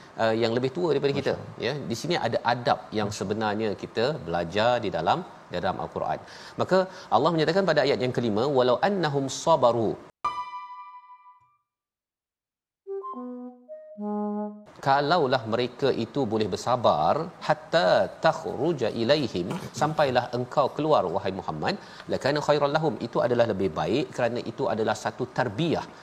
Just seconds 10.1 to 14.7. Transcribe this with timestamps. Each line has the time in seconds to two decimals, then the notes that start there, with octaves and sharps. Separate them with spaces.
10.25 B5 D6
12.87 G4
13.03 C6
13.15 B3
13.69 D#5
13.97 G#3